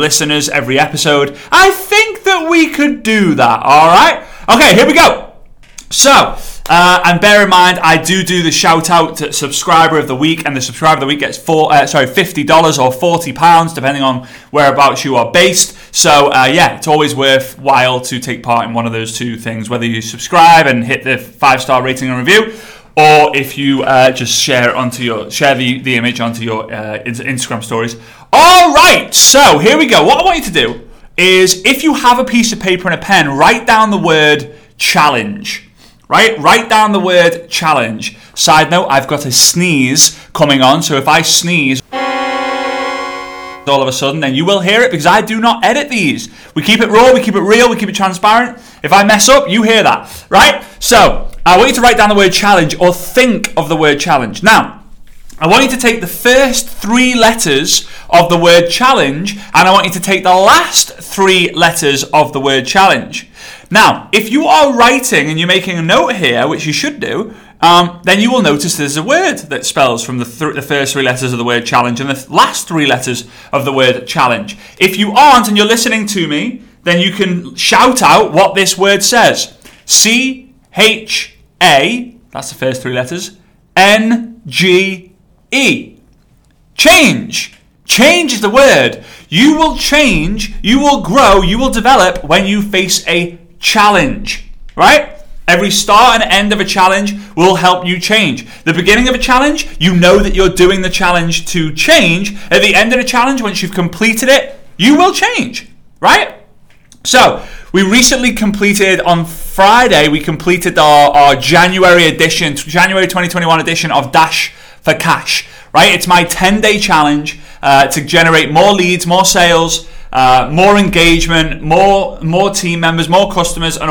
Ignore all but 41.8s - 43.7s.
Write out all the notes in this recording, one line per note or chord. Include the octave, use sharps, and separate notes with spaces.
C4 C#4 F#4 B4 C6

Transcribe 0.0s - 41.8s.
listeners every episode, I think that we could do that. All right. Okay, here we go. So, uh, and bear in mind, I do do the shout out to subscriber of the week, and the subscriber of the week gets four, uh, sorry, fifty dollars or forty pounds, depending on whereabouts you are based. So uh, yeah, it's always worthwhile to take part in one of those two things, whether you subscribe and hit the five star rating and review, or if you uh, just share onto your share the, the image onto your uh, Instagram stories. All right, so here we go. What I want you to do is, if you have a piece of paper and a pen, write down the word challenge. Right, write down the word challenge. Side note: I've got a sneeze coming on, so if I sneeze